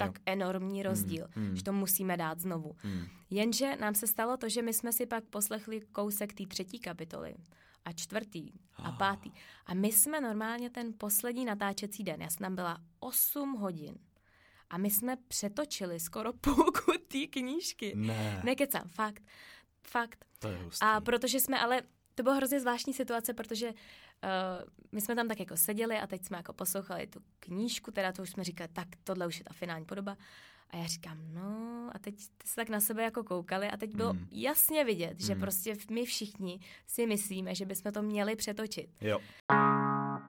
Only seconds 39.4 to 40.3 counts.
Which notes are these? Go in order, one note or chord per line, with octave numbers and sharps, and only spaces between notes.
C#3 G#3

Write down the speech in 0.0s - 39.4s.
tak enormní rozdíl, hmm. že to musíme dát znovu. Hmm. Jenže nám se stalo to, že my jsme si pak poslechli kousek té třetí kapitoly a čtvrtý a ah. pátý. A my jsme normálně ten poslední natáčecí den, já jsem tam byla 8 hodin. A my jsme přetočili skoro půlku té knížky. Ne. Nekecám, fakt. Fakt. To je hustý. A protože jsme ale to byla hrozně zvláštní situace, protože uh, my jsme tam tak jako seděli a teď jsme jako poslouchali tu knížku, teda to už jsme říkali, tak tohle už je ta finální podoba. A já říkám, no a teď se tak na sebe jako koukali a teď bylo mm. jasně vidět, mm. že hmm. prostě my všichni si myslíme, že bychom to měli přetočit. Jo.